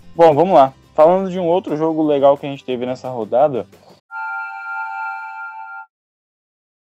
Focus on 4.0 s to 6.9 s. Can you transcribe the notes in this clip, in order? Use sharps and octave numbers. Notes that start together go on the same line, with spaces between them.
G5 A5 F6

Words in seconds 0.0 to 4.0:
Bom, vamos lá. Falando de um outro jogo legal que a gente teve nessa rodada,